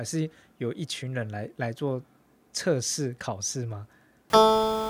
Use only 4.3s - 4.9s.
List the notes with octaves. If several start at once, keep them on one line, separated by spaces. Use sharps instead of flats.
A3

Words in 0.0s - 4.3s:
是有一群人来来做测试考试吗？